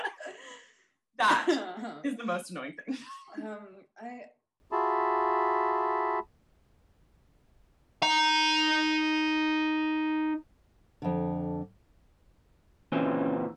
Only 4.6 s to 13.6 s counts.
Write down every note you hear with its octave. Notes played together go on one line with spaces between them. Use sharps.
F4 F#4 G#4 E5 A5 B5
D#4 A#5
F2 D3
A#2 E3 C4 C#4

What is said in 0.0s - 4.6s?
that is the most annoying thing. um, I